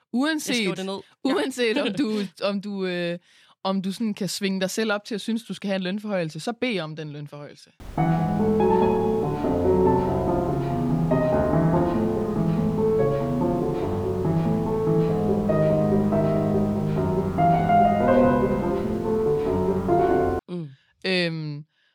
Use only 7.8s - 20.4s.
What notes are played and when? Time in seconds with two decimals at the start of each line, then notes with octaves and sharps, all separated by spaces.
7.97 E3 F#5
8.18 G#2
8.39 A3
8.60 F#3 G#5
8.70 A5
8.81 A2 G#5
9.02 A3
9.23 D3
9.44 F2
9.64 F#3
9.85 C3 A5
10.07 C2
10.28 F3
10.48 C#3
10.70 E2
10.90 E3
11.11 C3 D#5
11.32 D2
11.53 E3
11.73 F3
11.94 A2
12.16 G#3
12.36 E3
12.58 A2
12.78 A3
12.99 C#3 C#5
13.20 E2
13.41 F3
13.61 D3
13.82 G2
14.03 F#3
14.25 E3
14.45 A2
14.66 A3
14.87 E3
15.08 G#2
15.28 G3
15.49 D#3 D#5
15.70 G#2
15.92 G3
16.12 D#3 E5
16.34 G#2
16.54 G3
16.75 D#3
16.96 F#2
17.17 G3
17.38 E3 F5
17.54 G#2 F#5
17.69 F5
17.79 G3
17.85 D#5
18.00 B2 B4
18.08 C5
18.16 C#2 B4
18.42 G3
18.62 F3
18.84 A2
19.05 A3
19.26 D3
19.46 F#2
19.68 G3
19.88 D3 F4
19.99 F#4
20.09 F2 F4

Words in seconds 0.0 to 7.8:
Uanset, det ned. uanset om du, om du, øh, om du sådan kan svinge dig selv op til at synes, du skal have en lønforhøjelse, så bed om den lønforhøjelse.